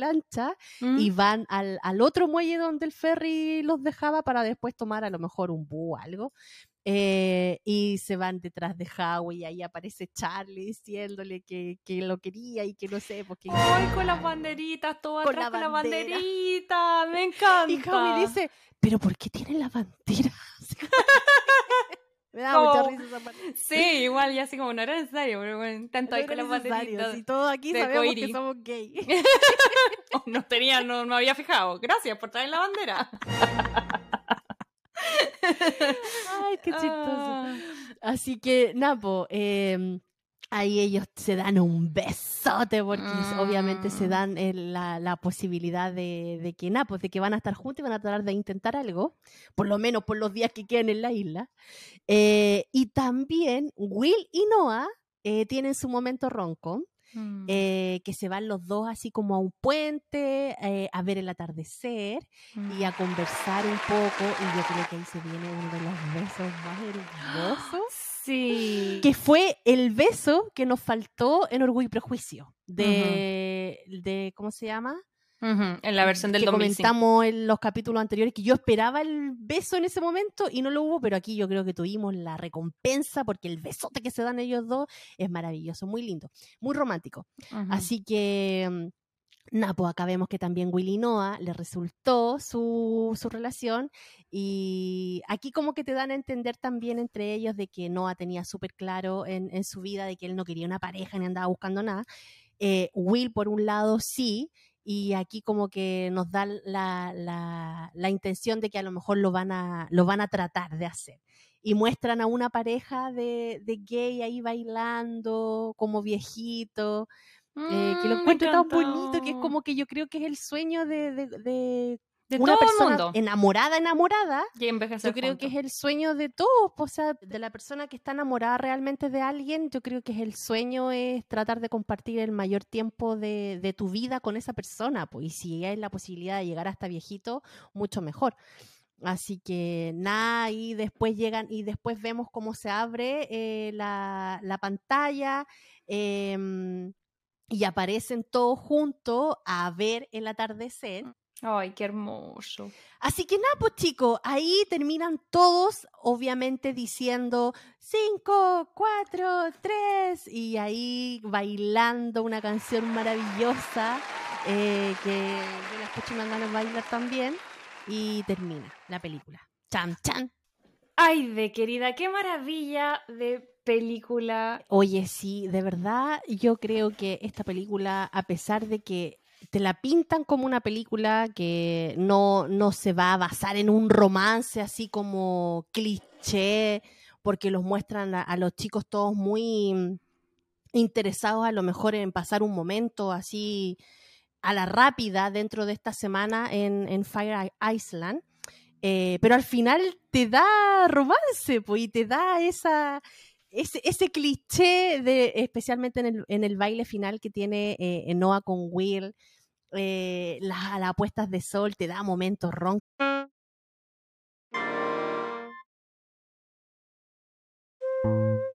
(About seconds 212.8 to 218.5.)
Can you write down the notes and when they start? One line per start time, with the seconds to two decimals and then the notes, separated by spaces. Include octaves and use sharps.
213.00 C#4
214.54 A#1 A2 D#3 G3 A#3 C6 A6
217.81 C5
218.04 A2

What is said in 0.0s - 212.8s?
lancha y mm. van al, al, otro muelle donde el ferry los dejaba para después tomar a lo mejor un búho o algo. Eh, y se van detrás de Howie y ahí aparece Charlie diciéndole que, que, lo quería y que no sé, porque... ¡Ay, con las banderitas! Todo con atrás la con la banderita, me encanta. Y Howie dice, ¿pero por qué tiene la bandera? Me da mucha risa esa parte. Sí, igual, ya así como no era necesario, pero bueno, tanto hay con las banderitas. Si todos aquí sabemos que somos gay. oh, no tenía, no me había fijado. Gracias por traer la bandera. Ay, qué chistoso. Ah. Así que, Napo, eh, ahí ellos se dan un besote porque obviamente se mm. dan eh, la, posibilidad de, que nada, pues de que van a estar juntos y van a tratar de intentar algo, por lo menos por los días que quedan en la isla. Eh, y también Will y Noah eh, tienen su momento ronco. Mm. que se van los dos así como a un puente a ver el atardecer y a mm. conversar un poco y yo creo que ahí se viene uno de los besos más hermosos Sí. Que fue el beso que nos faltó en Orgullo y Prejuicio. De, de ¿cómo se llama? en la versión del que 2005. comentamos en los capítulos anteriores que yo esperaba el beso en ese momento y no lo hubo, pero aquí yo creo que tuvimos la recompensa porque el besote que se dan ellos dos es maravilloso, muy lindo, muy romántico. Así que Nada, pues acá vemos que también Willy Noah le resultó su, su, relación y aquí como que te dan a entender también entre ellos de que Noah tenía súper claro en, en, su vida de que él no quería una pareja ni andaba buscando nada. Eh, Will por un lado sí, y aquí como que nos da la, la, la, intención de que a lo mejor lo van a, lo van a tratar de hacer. Y muestran a una pareja de, de gay ahí bailando como viejito eh, que lo mm, encuentro tan bonito, que es como que yo creo que es el sueño de, de, de, una persona enamorada, enamorada. yo creo que es el sueño de todos, o sea, de la persona que está enamorada realmente de alguien, yo creo que es el sueño es tratar de compartir el mayor tiempo de, de tu vida con esa persona, pues, y si hay la posibilidad de llegar hasta viejito, mucho mejor. Así que nada, y después llegan y después vemos cómo se abre eh, la, la, pantalla. Eh, y aparecen todos juntos a ver el atardecer. Mm. Ay, qué hermoso. Así que nada, pues chicos, ahí terminan todos, obviamente diciendo cinco, cuatro, tres, y ahí bailando una canción maravillosa eh, que yo la escucho y me ganas bailar también, y termina la película. Chan, chan. Ay, de querida, qué maravilla de película. Oye, sí, de verdad yo creo que esta película, a pesar de que te la pintan como una película que no, no se va a basar en un romance así como cliché, porque los muestran a, los chicos todos muy interesados a lo mejor en pasar un momento así a la rápida dentro de esta semana en, en Fire Island. Eh, pero al final te da romance, pues, y te da esa, ese, ese cliché de, especialmente en el, en el baile final que tiene eh, Noah con Will, eh, las, apuestas de sol te da momentos ron